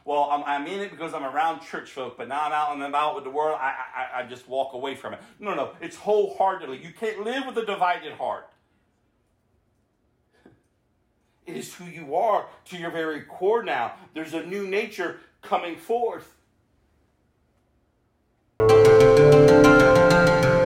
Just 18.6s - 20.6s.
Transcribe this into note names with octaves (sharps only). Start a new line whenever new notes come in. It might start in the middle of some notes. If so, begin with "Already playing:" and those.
Already playing: A2 A4
C4 G4
C3
C3
D3
C4
F3
C4 F4
C3
F3
F3
F3
C3